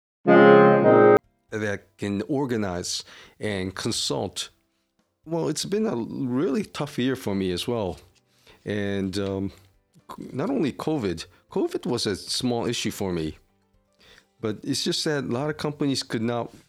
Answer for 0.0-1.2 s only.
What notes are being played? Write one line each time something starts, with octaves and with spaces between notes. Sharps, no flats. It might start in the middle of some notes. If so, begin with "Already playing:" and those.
C#3 F3 G#3 C4
A#2 G#3 C4 D#4